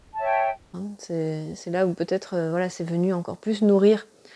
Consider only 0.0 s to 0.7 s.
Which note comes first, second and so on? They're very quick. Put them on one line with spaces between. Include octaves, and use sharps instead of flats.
A5 E5 C#5 G5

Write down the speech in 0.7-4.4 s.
Hein. C'est là où peut-être euh, voilà, c'est venu encore plus nourrir